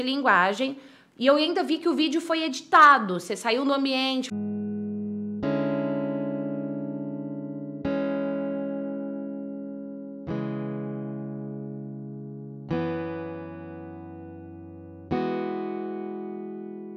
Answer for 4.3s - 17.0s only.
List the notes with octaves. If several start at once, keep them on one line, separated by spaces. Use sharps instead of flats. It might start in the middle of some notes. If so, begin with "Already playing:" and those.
Already playing: G#2 E3 G#3 B3
D3 G#3 C#4 E4
E3 G#3 C#4
C#3 E3 G#3
F#2 E3 B3
E3 G#3 B3 F#4